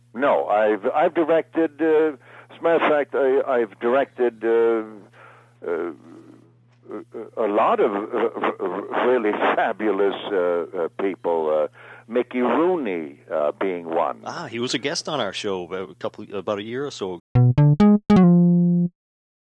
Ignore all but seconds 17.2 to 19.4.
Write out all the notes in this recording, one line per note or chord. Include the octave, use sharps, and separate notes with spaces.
B2
D3
G#3
G#3
F#3
F3